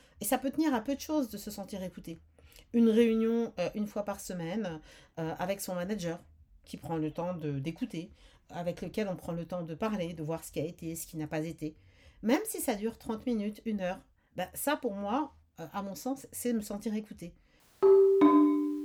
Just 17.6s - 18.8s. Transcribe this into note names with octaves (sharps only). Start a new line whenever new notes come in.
G4
D4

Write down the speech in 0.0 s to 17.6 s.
Et ça peut tenir à peu de choses de se sentir écouté. Une réunion euh, une fois par semaine avec son manager qui prend le temps d'écouter, avec lequel on prend le temps de parler, de voir ce qui a été, ce qui n'a pas été. Même si ça dure 30 minutes, une heure, ben, ça pour moi, euh, à mon sens, c'est me sentir écouté.